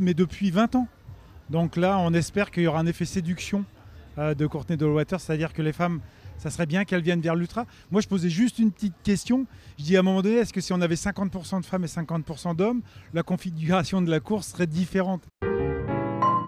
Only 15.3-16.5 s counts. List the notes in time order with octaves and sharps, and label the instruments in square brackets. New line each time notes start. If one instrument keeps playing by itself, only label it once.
[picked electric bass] G2 F3 G#3 [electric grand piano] G4 A#4
[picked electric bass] D2 C#3
C#2 G#2
[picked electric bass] G2 A#2 C#3 [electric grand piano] C#4 E4
[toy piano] C6